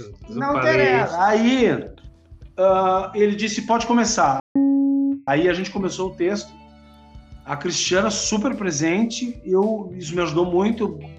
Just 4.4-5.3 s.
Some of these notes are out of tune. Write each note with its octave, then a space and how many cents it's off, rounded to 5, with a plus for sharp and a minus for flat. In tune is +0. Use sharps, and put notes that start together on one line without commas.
C#4 -10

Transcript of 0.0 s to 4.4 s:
Não interessa. Aí uh, ele disse: pode começar.